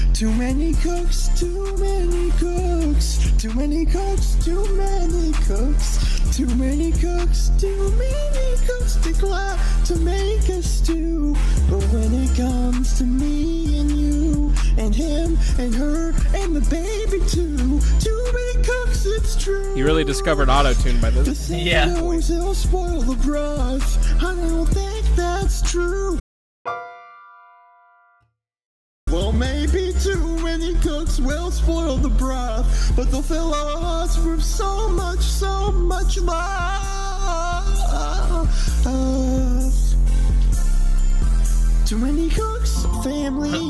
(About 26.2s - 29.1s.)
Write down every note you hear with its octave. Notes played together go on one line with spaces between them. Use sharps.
B4 F5 D6